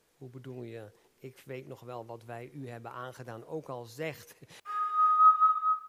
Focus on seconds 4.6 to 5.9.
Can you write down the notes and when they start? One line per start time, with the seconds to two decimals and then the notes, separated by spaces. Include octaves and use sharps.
4.66 D#6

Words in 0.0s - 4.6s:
Hoe bedoel je? Ik weet nog wel wat wij u hebben aangedaan. Ook al zegt,